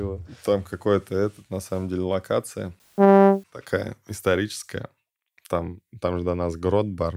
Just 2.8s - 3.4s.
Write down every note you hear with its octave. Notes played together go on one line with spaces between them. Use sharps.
G3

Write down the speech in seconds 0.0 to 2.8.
его? Там какой-то этот, на самом деле, локация